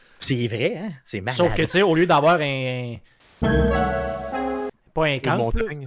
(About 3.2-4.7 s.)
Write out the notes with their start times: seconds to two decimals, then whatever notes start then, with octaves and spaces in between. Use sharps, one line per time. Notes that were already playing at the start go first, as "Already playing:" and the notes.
3.42 C2 D#3 A3 G6 G#6
3.71 C#5 E5 F#5
4.32 C4 G#4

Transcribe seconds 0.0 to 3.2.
C'est vrai, hein? C'est malade. Sauf que, tu sais, au lieu d'avoir un.